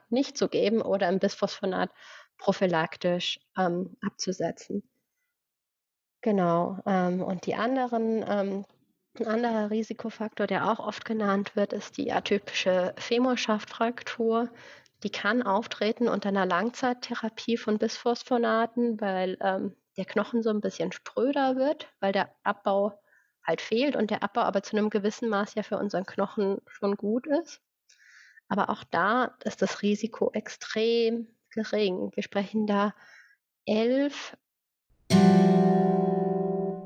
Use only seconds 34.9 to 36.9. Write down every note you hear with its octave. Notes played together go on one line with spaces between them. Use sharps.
E3 F3 G3 F#4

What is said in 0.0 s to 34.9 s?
nicht zu geben oder ein Bisphosphonat prophylaktisch ähm, abzusetzen. Genau. Ähm, und die anderen, ähm, ein anderer Risikofaktor, der auch oft genannt wird, ist die atypische Femorschaftfraktur. Die kann auftreten unter einer Langzeittherapie von Bisphosphonaten, weil ähm, der Knochen so ein bisschen spröder wird, weil der Abbau halt fehlt und der Abbau aber zu einem gewissen Maß ja für unseren Knochen schon gut ist. Aber auch da ist das Risiko extrem gering. Wir sprechen da elf